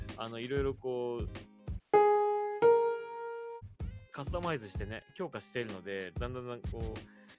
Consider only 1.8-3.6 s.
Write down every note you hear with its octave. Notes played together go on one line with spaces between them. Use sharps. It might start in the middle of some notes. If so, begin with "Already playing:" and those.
G#4
A#4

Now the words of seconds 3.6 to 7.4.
カスタマイズしてね、強化しているので、だんだんこ